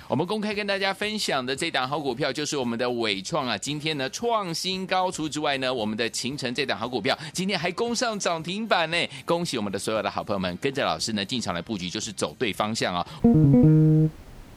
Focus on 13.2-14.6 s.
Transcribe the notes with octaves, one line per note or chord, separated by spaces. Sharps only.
A#3
D#3
C#3
B3
D#3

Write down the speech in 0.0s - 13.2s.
我们公开跟大家分享的这档好股票就是我们的伟创啊。今天呢创新高，除之外呢，我们的勤诚这档好股票今天还攻上涨停板呢，恭喜！我们的所有的好朋友们，跟着老师呢进场来布局，就是走对方向啊、哦！